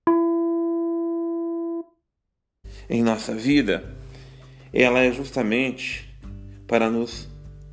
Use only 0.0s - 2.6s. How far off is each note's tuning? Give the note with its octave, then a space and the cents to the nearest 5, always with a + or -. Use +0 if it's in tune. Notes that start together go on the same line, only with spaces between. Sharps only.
E4 +30